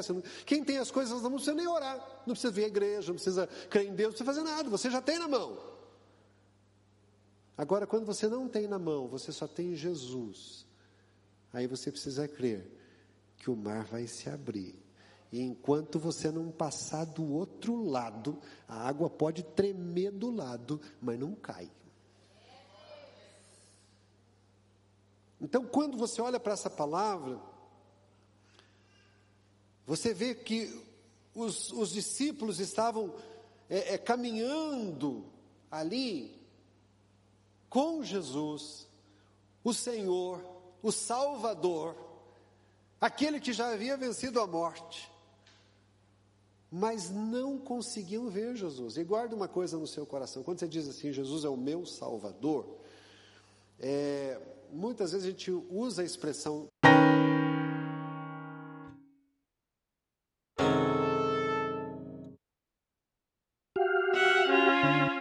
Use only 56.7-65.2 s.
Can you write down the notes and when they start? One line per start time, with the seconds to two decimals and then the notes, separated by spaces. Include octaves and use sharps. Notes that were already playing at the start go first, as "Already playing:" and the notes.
56.83 D#3 C#4 B4 G5 A#6
60.59 F#2 C3 D#3 F#3 G#3 C#4 A4
63.76 F#4 G4 F5
64.14 E5 F#5
64.48 C#4 F4
64.83 D3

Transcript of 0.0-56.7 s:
Não... Quem tem as coisas na mão não precisa nem orar, não precisa vir à igreja, não precisa crer em Deus, não precisa fazer nada, você já tem na mão. Agora, quando você não tem na mão, você só tem Jesus, aí você precisa crer que o mar vai se abrir e enquanto você não passar do outro lado, a água pode tremer do lado, mas não cai. Então, quando você olha para essa palavra, você vê que os, os discípulos estavam é, é, caminhando ali com Jesus, o Senhor, o Salvador, aquele que já havia vencido a morte, mas não conseguiam ver Jesus. E guarda uma coisa no seu coração: quando você diz assim, Jesus é o meu Salvador, é, muitas vezes a gente usa a expressão